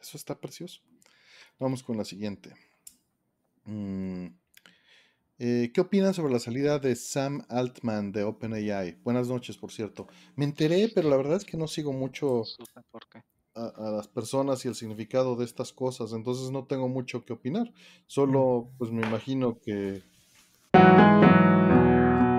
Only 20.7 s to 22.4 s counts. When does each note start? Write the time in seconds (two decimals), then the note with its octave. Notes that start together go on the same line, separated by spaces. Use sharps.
20.74 G#2 E3 F#3 F#4
20.98 G#3 G#4
21.22 G#2 E3 F#3 F#4
21.69 E2 B2
22.20 B2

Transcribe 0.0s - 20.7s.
Eso está precioso. Vamos con la siguiente. Mm. Eh, ¿Qué opinan sobre la salida de Sam Altman de OpenAI? Buenas noches, por cierto. Me enteré, pero la verdad es que no sigo mucho a, las personas y el significado de estas cosas, entonces no tengo mucho que opinar. Solo, pues me imagino que...